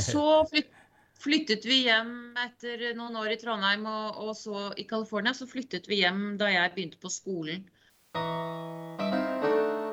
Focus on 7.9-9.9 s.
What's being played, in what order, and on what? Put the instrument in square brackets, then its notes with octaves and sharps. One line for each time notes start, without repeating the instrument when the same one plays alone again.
[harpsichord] E3 D#5 A#5 C#6 D#6
G2 D#5 E5 B5 D6
C4 D#4 E4 F5
A3 D4 D#4 F#4 A4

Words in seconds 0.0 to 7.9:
så flyttet flyttet vi hjem etter noen år i Trondheim og, og så i California. Så flyttet vi hjem da jeg begynte på skolen.